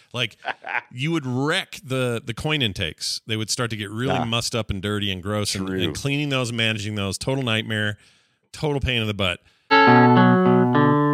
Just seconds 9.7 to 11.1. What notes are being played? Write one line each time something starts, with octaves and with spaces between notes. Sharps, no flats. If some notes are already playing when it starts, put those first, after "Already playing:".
Already playing: C#4 A4
B2
F#3
B2
D3